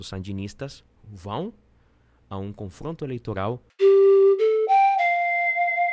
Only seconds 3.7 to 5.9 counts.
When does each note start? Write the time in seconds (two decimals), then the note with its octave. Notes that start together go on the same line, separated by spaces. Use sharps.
3.80 G4
4.39 A4
4.68 G5
4.98 F5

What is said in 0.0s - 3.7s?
os sandinistas, vão a um confronto eleitoral